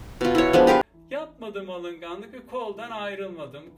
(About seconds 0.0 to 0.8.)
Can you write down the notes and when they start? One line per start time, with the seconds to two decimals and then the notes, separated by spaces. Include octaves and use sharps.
0.21 B2 F4
0.35 E4 C#5
0.53 F3 G#3 B3 D4
0.67 G4 A#4 B4 F5